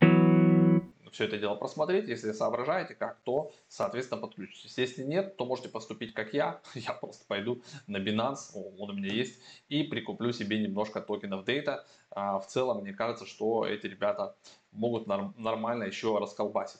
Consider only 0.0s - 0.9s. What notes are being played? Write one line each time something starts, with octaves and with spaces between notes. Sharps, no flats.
E3 F#3 B3